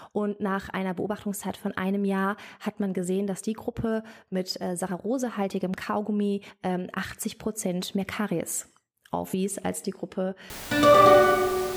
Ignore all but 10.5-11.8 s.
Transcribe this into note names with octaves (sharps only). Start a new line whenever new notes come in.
D4
D5
G4
F#4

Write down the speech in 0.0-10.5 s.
Und nach einer Beobachtungszeit von einem Jahr hat man gesehen, dass die Gruppe mit äh, saccharosehaltigem Kaugummi ähm, 80 Prozent mehr Karies aufwies als die Gruppe,